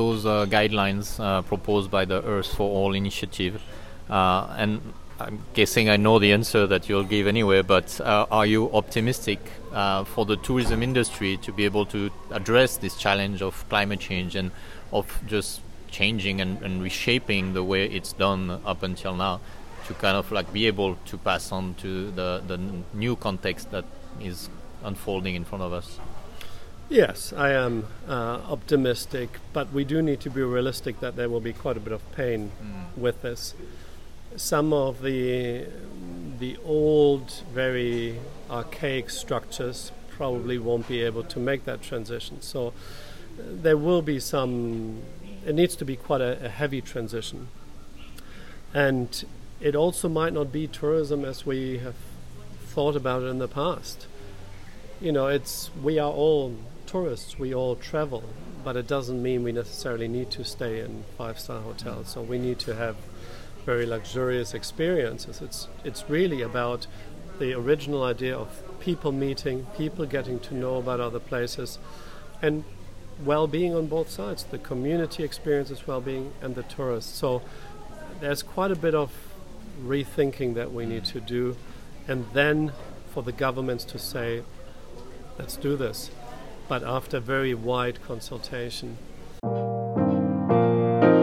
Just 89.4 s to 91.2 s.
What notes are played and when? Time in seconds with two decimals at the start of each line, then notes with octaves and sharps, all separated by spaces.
89.43 A#2 G3 A#3
89.96 G2 D#3 C4
90.49 A#2 F3 A#3
91.02 F3 C4 D#4 A#4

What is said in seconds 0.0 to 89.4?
those uh, guidelines uh, proposed by the Earth for All initiative, uh, and I'm guessing I know the answer that you'll give anyway, but uh, are you optimistic uh, for the tourism industry to be able to address this challenge of climate change and of just changing and, and reshaping the way it's done up until now to kind of like be able to pass on to the, the n- new context that is unfolding in front of us? Yes, I am uh, optimistic, but we do need to be realistic that there will be quite a bit of pain with this. Some of the the old, very archaic structures probably won't be able to make that transition. So uh, there will be some. It needs to be quite a, a heavy transition, and it also might not be tourism as we have thought about it in the past. You know, it's we are all tourists, we all travel, but it doesn't mean we necessarily need to stay in five-star hotels. So we need to have very luxurious experiences. It's it's really about the original idea of people meeting, people getting to know about other places, and well-being on both sides. The community experiences well-being and the tourists. So there's quite a bit of rethinking that we need to do, and then for the governments to say, let's do this, but after very wide consultation.